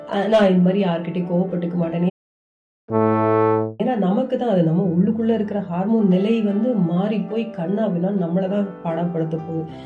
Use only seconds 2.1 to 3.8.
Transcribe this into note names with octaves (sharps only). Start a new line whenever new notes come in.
A2 A3